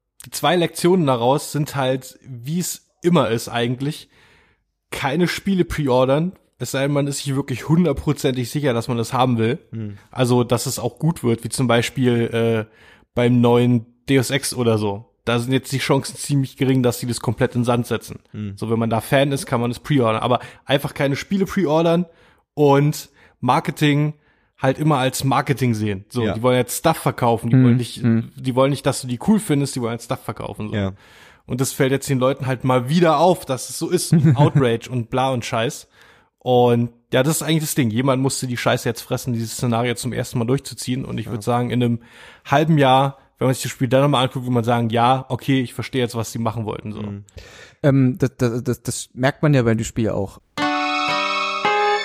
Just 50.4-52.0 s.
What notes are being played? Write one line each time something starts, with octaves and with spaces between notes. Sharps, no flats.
D4 F#4 C#6 D#6 E6
G3 D#5
G#4 C5 A6 C#7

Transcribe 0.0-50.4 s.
zwei Lektionen daraus sind halt, wie es immer ist eigentlich, keine Spiele preordern, es sei denn, man ist sich wirklich hundertprozentig sicher, dass man das haben will. Also, dass es auch gut wird, wie zum Beispiel äh, beim neuen Deus Ex oder so. Da sind jetzt die Chancen ziemlich gering, dass sie das komplett in den Sand setzen. So, wenn man da Fan ist, kann man es preordern. Aber einfach keine Spiele preordern und Marketing halt immer als Marketing sehen. So, Ja. die wollen jetzt Stuff verkaufen, die wollen nicht, die wollen nicht, dass du die cool findest, die wollen jetzt Stuff verkaufen. So. Ja. Und das fällt jetzt den Leuten halt mal wieder auf, dass es so ist. Outrage und bla und Scheiß. Und ja, das ist eigentlich das Ding. Jemand musste die Scheiße jetzt fressen, dieses Szenario zum ersten Mal durchzuziehen. Und ich würde sagen, in einem halben Jahr, wenn man sich das Spiel dann nochmal anguckt, würde man sagen, ja, okay, ich verstehe jetzt, was sie machen wollten. So. Ähm, das, das, das, das merkt man ja bei dem Spiel auch.